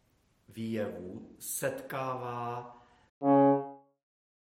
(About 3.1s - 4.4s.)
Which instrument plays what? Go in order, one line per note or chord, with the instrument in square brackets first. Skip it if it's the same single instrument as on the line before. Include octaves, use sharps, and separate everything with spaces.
[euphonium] C#3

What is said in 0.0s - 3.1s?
výjevu setkává